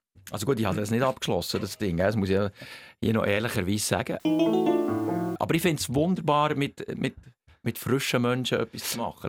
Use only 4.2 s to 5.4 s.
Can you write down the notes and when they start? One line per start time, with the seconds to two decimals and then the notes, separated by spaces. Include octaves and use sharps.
4.25 E3 D#4
4.39 E4
4.46 A3
4.53 F#4
4.66 D4 F4
4.88 A2
5.08 F3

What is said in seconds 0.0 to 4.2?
also gut, ich habe das nicht abgeschlossen, das Ding, das muss ich ja hier noch ehrlicherweise sagen.